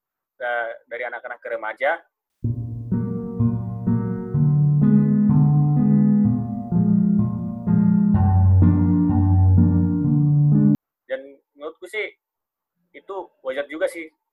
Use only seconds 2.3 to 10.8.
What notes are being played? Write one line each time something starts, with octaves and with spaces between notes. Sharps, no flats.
A#2
F#3 A#3
A#2
F#3 A#3
D3
G#3 B3
D3
G#3 B3
A#2
F3 G#3
A#2
F3 G#3
F#2
F3 A#3 D4
F#2
F3 A#3 D4
D3
G#3 D4